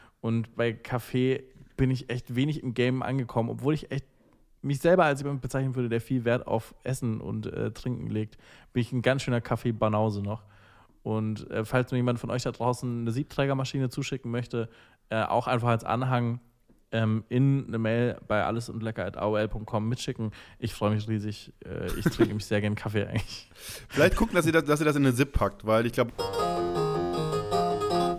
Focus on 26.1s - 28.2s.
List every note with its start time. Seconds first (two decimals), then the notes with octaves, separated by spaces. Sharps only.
26.19 G2 A#4
26.33 A#4
26.38 F3 G#3 G#4
26.56 F2
26.75 D#3 G#3
26.95 F2
27.13 D#3 G#3
27.32 G#2 G#4
27.52 F3 G#3 G4
27.70 G#2
27.81 G#4
27.90 F3 G#3 G4
28.00 C4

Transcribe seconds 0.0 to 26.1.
Und bei Kaffee bin ich echt wenig im Game angekommen, obwohl ich echt mich selber als jemand bezeichnen würde, der viel Wert auf Essen und äh, Trinken legt, bin ich ein ganz schöner Kaffee-Banause noch. Und äh, falls mir jemand von euch da draußen eine Siebträgermaschine zuschicken möchte, äh, auch einfach als Anhang ähm, in eine Mail bei alles und lecker.aol.com mitschicken. Ich freue mich riesig. Äh, ich trinke nämlich sehr gern Kaffee eigentlich. Vielleicht gucken, dass ihr das, dass ihr das in eine Zip packt, weil ich glaube,